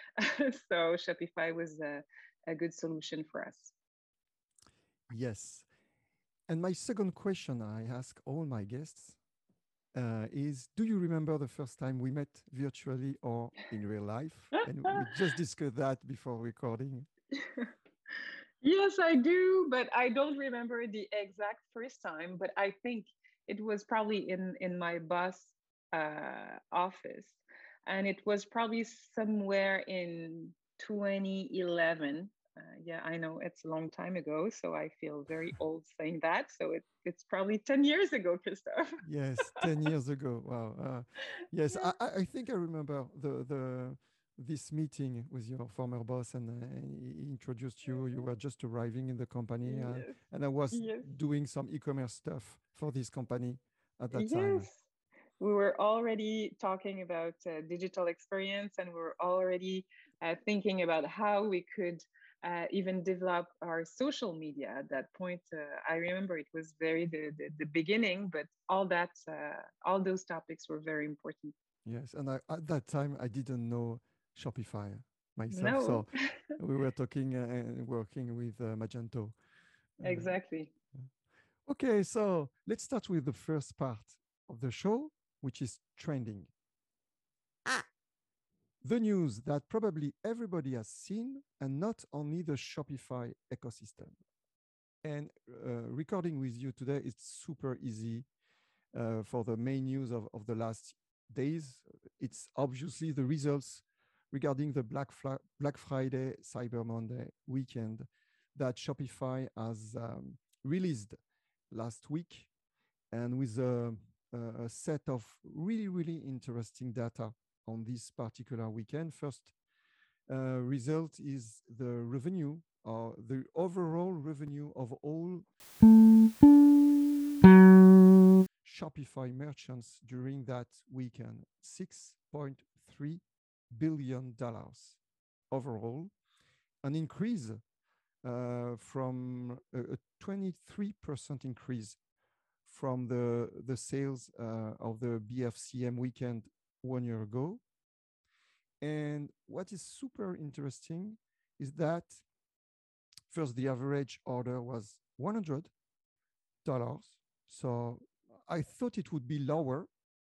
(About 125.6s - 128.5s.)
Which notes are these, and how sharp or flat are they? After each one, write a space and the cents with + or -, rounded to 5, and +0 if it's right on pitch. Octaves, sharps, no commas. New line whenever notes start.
A3 +15
D4 -30
F#3 +25